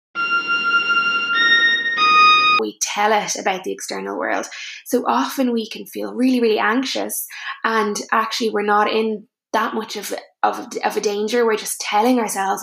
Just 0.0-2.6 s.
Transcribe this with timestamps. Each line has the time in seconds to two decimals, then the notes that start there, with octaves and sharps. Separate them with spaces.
0.16 F6
1.35 A#6
1.97 D#6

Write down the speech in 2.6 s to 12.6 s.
we tell it about the external world. So often we can feel really, really anxious and actually we're not in that much of, of, of a danger. We're just telling ourselves